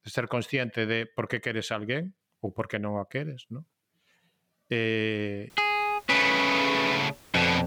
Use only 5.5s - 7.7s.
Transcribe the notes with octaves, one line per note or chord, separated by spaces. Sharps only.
G#4
C#3 A3 B4
F2 B2 D3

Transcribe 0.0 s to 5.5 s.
de ser consciente de por que queres alguén ou por que non o queres, ¿no? Eh,